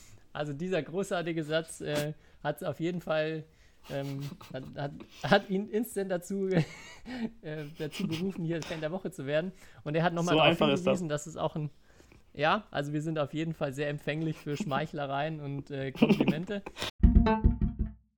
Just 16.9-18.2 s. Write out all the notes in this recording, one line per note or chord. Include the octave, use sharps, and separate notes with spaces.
A#3
A#3
A3
A#3
A#3
A3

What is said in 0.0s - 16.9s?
Also dieser großartige Satz äh, hat es auf jeden Fall ähm, hat, hat, hat, ihn instant dazu, äh, dazu berufen, hier Fan der Woche zu werden. Und er hat nochmal so darauf hingewiesen, das. dass es auch ein ja, also wir sind auf jeden Fall sehr empfänglich für Schmeichlereien und äh, Komplimente.